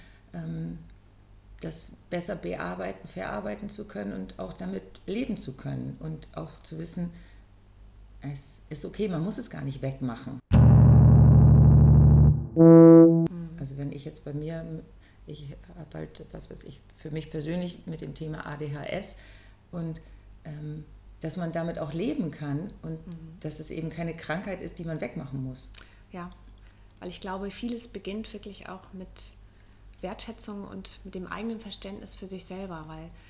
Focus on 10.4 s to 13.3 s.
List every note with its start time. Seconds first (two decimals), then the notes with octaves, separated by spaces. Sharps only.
10.53 D2 A#2
12.58 E3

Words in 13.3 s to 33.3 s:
Mhm. Also wenn ich jetzt bei mir, ich habe halt, was weiß ich, für mich persönlich mit dem Thema ADHS und ähm, dass man damit auch leben kann und mhm. dass es eben keine Krankheit ist, die man wegmachen muss. Ja, weil ich glaube, vieles beginnt wirklich auch mit Wertschätzung und mit dem eigenen Verständnis für sich selber, weil